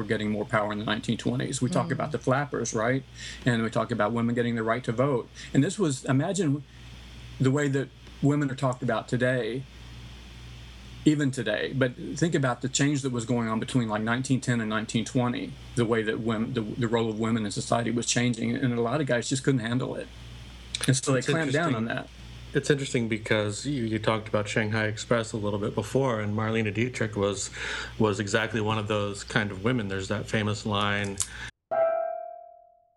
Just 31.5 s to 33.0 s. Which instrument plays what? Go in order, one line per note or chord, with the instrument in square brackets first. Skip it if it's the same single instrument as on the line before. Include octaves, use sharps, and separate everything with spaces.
[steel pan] E5 F5 G5